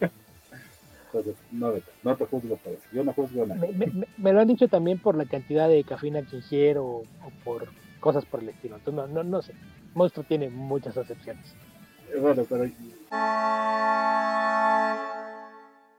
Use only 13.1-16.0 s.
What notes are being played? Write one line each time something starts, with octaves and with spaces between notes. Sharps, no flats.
A3 C#4 A5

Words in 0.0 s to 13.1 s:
Entonces, no, no te juzgo por eso. Yo no juzgo nada. Me, lo han dicho también por la cantidad de cafeína que ingiero o, por cosas por el estilo. Entonces, no, no, no sé. Monstruo tiene muchas excepciones. Bueno, pero